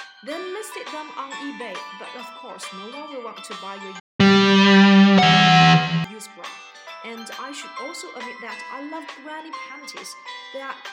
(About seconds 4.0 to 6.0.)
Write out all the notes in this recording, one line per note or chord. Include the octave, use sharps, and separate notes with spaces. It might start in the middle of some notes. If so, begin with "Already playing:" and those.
G3
E3 F#5